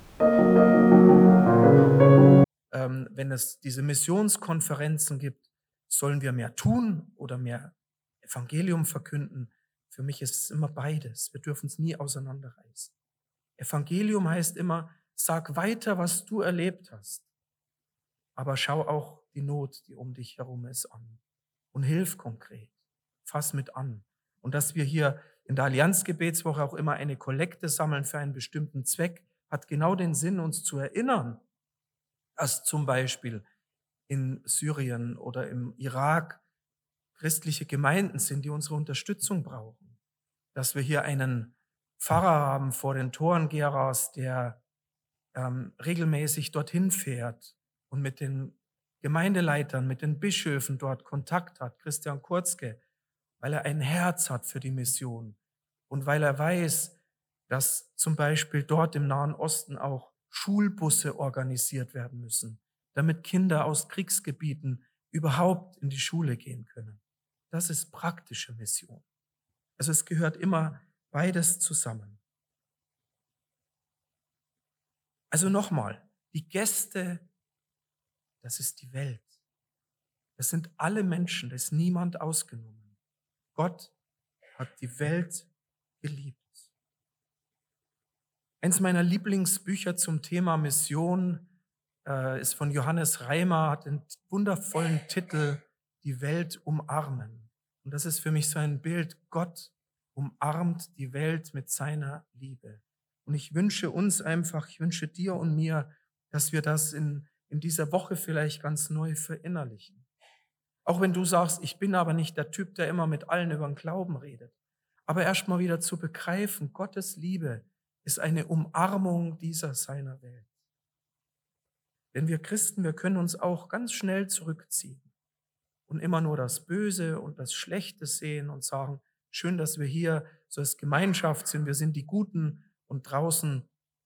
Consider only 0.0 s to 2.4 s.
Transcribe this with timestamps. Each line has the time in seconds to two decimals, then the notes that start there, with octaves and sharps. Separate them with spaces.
0.20 A#3 D#5
0.39 F#3
0.55 A#3 D#5
0.74 F#3
0.92 F#3
1.09 F#3
1.28 A#3
1.46 A#2
1.63 C#3 B4
1.82 C#3
2.00 C#3 C#5
2.18 F#3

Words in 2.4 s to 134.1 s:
ähm, wenn es diese Missionskonferenzen gibt, sollen wir mehr tun oder mehr Evangelium verkünden? Für mich ist es immer beides. Wir dürfen es nie auseinanderreißen. Evangelium heißt immer, sag weiter, was du erlebt hast. Aber schau auch die Not, die um dich herum ist, an. Und hilf konkret. Fass mit an. Und dass wir hier in der Allianzgebetswoche auch immer eine Kollekte sammeln für einen bestimmten Zweck, hat genau den Sinn, uns zu erinnern, dass zum Beispiel in Syrien oder im Irak christliche Gemeinden sind, die unsere Unterstützung brauchen. Dass wir hier einen Pfarrer haben vor den Toren Geras, der ähm, regelmäßig dorthin fährt und mit den Gemeindeleitern, mit den Bischöfen dort Kontakt hat, Christian Kurzke, weil er ein Herz hat für die Mission und weil er weiß, dass zum Beispiel dort im Nahen Osten auch Schulbusse organisiert werden müssen, damit Kinder aus Kriegsgebieten überhaupt in die Schule gehen können. Das ist praktische Mission. Also es gehört immer beides zusammen. Also nochmal, die Gäste, das ist die Welt. Das sind alle Menschen, da ist niemand ausgenommen. Gott hat die Welt geliebt. Eins meiner Lieblingsbücher zum Thema Mission äh, ist von Johannes Reimer, hat den wundervollen Titel Die Welt umarmen. Und das ist für mich so ein Bild. Gott umarmt die Welt mit seiner Liebe. Und ich wünsche uns einfach, ich wünsche dir und mir, dass wir das in, in dieser Woche vielleicht ganz neu verinnerlichen. Auch wenn du sagst, ich bin aber nicht der Typ, der immer mit allen über den Glauben redet. Aber erst mal wieder zu begreifen, Gottes Liebe ist eine Umarmung dieser seiner Welt. Denn wir Christen, wir können uns auch ganz schnell zurückziehen und immer nur das Böse und das Schlechte sehen und sagen, schön, dass wir hier so als Gemeinschaft sind, wir sind die Guten und draußen